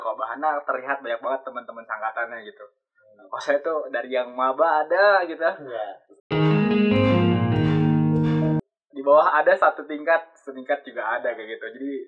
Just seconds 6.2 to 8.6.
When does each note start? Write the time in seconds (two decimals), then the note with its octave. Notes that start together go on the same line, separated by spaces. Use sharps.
6.31 D#3 G#4
6.51 G#3
6.61 A#3
6.71 G#3
6.91 G#2 C4
7.11 F3
7.22 A#3
7.31 A#2
7.51 D#3 G#4
7.81 A#3
8.12 A#4
8.42 D#4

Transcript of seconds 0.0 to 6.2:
Kalau bahannya terlihat banyak banget teman-teman sangkatannya gitu. Nah, kalau saya tuh dari yang maba ada gitu. Iya.